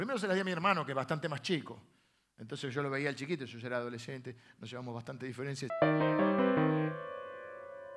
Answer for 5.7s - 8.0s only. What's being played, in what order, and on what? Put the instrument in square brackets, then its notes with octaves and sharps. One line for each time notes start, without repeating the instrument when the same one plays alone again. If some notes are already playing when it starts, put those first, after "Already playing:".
Already playing: [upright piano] E5
[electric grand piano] D#3 [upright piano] D5
[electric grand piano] D#4 [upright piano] C5
[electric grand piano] G3 [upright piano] C#5
[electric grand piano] C4 [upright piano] B4
[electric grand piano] D#3 [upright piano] B4